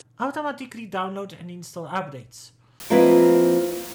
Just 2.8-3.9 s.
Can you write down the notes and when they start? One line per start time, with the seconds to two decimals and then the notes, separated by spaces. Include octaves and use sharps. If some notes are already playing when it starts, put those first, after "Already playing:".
2.90 F3 A#3 C4 E4 B4 D#5